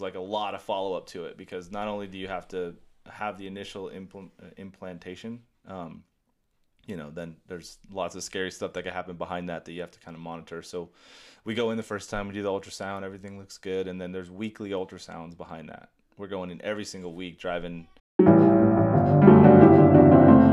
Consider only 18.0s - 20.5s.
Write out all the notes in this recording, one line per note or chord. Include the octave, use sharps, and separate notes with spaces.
F#3
A1 E3 G3
E3
A2
A1
G1
D3
G3
F#2 F#3 A3
G1 D4 F#4
F#1 E4 G4
D3
G4
E2 D4 F#4
F#1 C4 E4
A3 C4